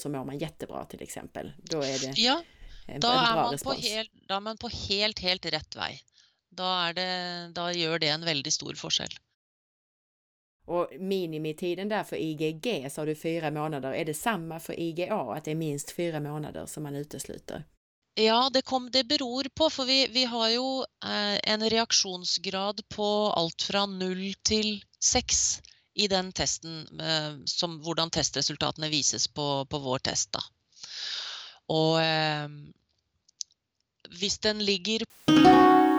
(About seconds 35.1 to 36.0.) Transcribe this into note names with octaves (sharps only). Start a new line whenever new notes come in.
D#4
C#4
F#4
C#4